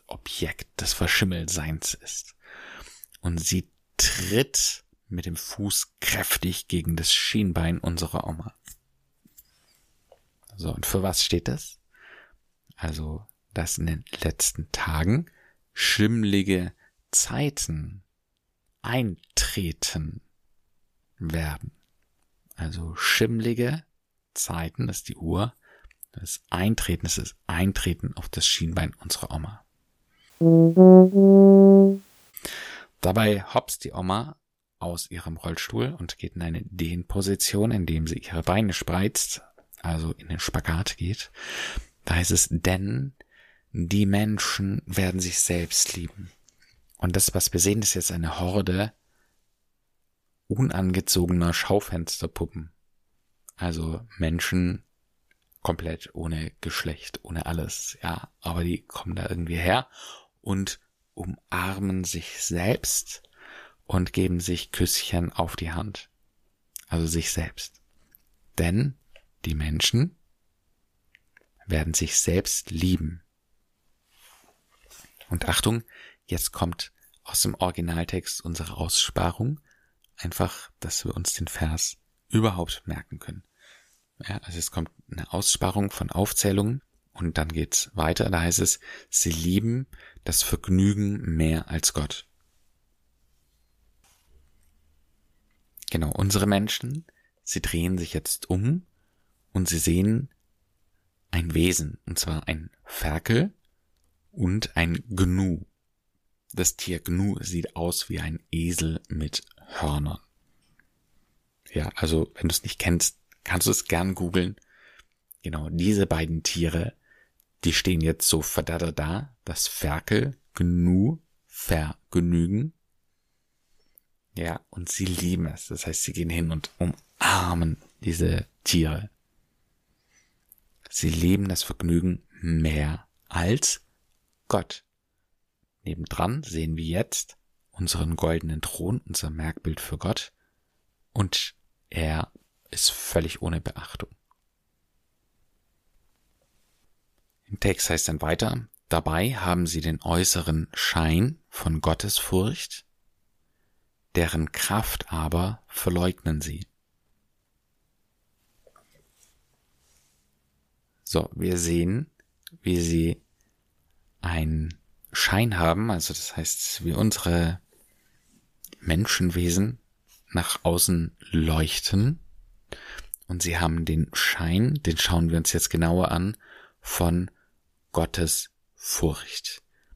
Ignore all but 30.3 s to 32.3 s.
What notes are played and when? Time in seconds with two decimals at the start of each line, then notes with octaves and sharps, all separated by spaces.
30.41 E3
30.77 F#3
31.14 G3